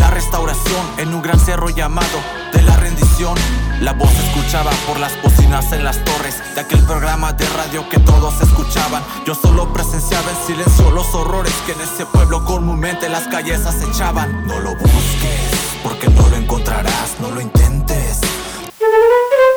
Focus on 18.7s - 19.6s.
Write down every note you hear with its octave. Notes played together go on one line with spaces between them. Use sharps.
A4
A4
A#4
B4
C#5
C5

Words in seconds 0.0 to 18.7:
la restauración en un gran cerro llamado de la rendición. La voz escuchaba por las bocinas en las torres de aquel programa de radio que todos escuchaban. Yo solo presenciaba en silencio los horrores que en ese pueblo comúnmente las calles acechaban. No lo busques, porque no lo encontrarás, no lo intentes.